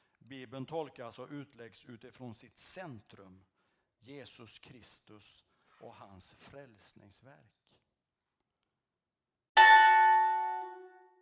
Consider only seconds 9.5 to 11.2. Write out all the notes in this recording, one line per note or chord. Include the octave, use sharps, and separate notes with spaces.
F#4 A5